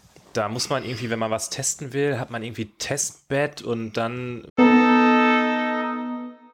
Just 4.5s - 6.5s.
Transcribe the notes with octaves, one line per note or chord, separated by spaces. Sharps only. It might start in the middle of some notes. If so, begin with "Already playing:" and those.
B3 D#4 A4 D#5